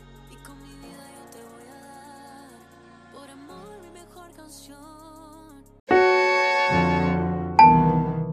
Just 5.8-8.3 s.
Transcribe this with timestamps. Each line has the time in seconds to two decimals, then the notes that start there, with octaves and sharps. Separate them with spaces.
5.91 F#4 C#5 A5
6.69 F2 D3 F3
7.59 C2 D#3 E3 B3 A5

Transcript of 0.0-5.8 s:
Y con mi vida yo te voy a dar, por amor, mi mejor canción.